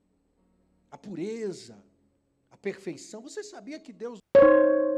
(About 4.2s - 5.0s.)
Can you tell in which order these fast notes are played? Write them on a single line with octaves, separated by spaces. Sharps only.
C#5 C5 D#4